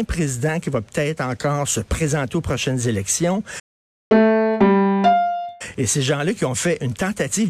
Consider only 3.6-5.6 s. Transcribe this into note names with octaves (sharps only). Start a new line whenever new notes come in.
A3
G3
F5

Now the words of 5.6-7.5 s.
Et ces gens-là qui ont fait une tentative